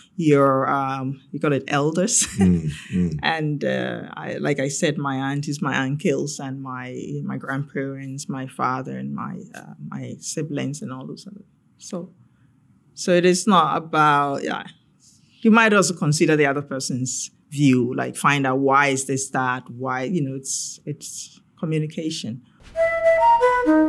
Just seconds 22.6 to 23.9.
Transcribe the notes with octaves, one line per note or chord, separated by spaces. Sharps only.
E5
E5
A#5
B4
D#4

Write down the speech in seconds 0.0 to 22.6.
your, um, you call it elders. and, uh, I, like I said, my aunties, my uncles, and my, my grandparents, my father, and my, uh, my siblings, and all those. Other. So, so it is not about, yeah, you might also consider the other person's view, like find out why is this that, why, you know, it's it's communication.